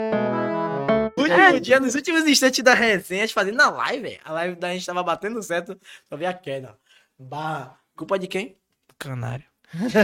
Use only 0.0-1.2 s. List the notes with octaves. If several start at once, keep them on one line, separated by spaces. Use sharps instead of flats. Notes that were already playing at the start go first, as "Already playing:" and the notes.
Already playing: A3
B2 G#3
E4
E3
C#3
D2 A3